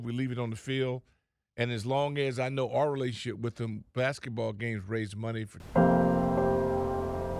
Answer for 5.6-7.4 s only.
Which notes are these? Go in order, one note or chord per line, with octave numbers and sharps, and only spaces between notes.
F1 F2 C3 A#3 C5 F5
G4 C5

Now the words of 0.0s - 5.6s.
We leave it on the field. And as long as I know our relationship with them, basketball games raise money for